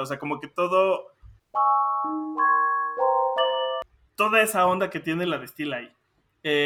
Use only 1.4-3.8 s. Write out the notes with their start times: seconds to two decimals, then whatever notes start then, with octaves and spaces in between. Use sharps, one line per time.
1.54 D#5 G#5 C#6 E6
2.04 D#4
2.35 A#4 G5 C6 C#6 G#6
2.97 B4 C5 G5 A#5 C6
3.36 C5 E5 A#5 D6 A6 F#7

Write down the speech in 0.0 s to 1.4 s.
O sea, como que todo,